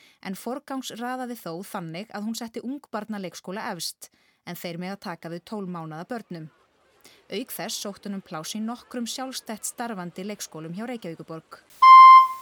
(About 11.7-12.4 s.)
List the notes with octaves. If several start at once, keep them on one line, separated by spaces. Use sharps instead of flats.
C6